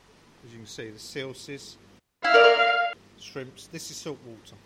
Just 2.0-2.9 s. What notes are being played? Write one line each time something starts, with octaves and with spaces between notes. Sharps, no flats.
E4 F5
A#4 D5
A#4 D5